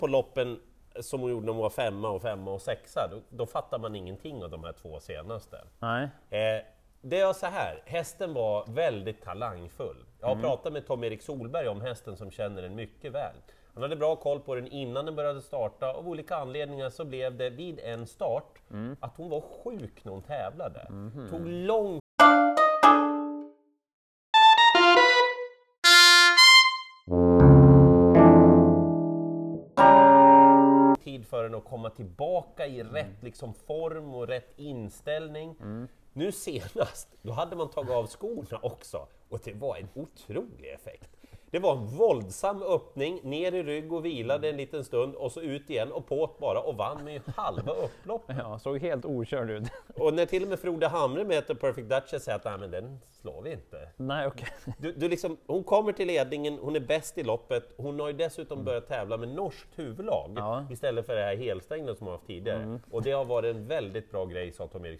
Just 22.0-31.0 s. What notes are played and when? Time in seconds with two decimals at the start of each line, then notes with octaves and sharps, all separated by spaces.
22.20 D4 F5
22.57 D#5
22.83 D4 G#4 A4
24.34 A5
24.58 A#5
24.75 F4
24.97 B4
25.85 F4
26.37 C6
27.10 F2
27.40 C#2
28.15 E3 G#3 D4
29.77 C#3 G3 A#5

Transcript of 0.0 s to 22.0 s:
på loppen som hon gjorde när hon var femma och femma och sexa, då, då fattar man ingenting av de här två senaste. Nej. Eh, det är så här, hästen var väldigt talangfull. Jag har pratat med Tom-Erik Solberg om hästen som känner den mycket väl. Han hade bra koll på den innan den började starta. Av olika anledningar så blev det vid en start att hon var sjuk när hon tävlade. Det tog lång